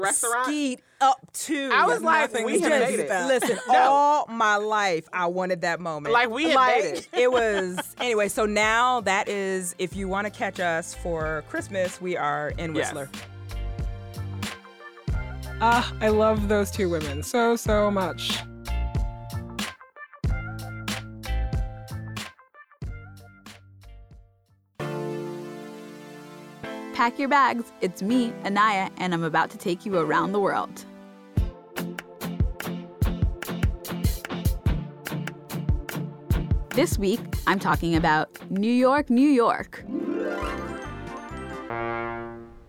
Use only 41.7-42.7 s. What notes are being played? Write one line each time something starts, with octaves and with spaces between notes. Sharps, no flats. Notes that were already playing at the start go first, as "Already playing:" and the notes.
Already playing: A#2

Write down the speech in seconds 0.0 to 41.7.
restaurant, skied up to. I was like, "We is have made it." Listen, No. all my life I wanted that moment. Like, we had made it. it was anyway. So now that is, if you want to catch us for Christmas, we are in Yes. Whistler. Ah, I love those two women so, so much. Pack your bags. It's me, Anaya, and I'm about to take you around the world. This week, I'm talking about New York, New York.